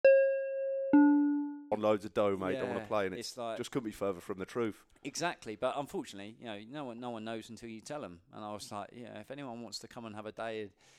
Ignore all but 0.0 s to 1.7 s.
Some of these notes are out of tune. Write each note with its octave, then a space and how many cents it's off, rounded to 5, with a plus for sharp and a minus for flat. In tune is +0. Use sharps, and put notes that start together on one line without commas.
C#5 -40
D4 -20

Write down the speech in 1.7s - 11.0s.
on loads of dough, mate. Don't want to play, and it's, it's like- just couldn't be further from the truth. Exactly, but unfortunately, you know, no one no one knows until you tell them. And I was like, yeah, if anyone wants to come and have a day,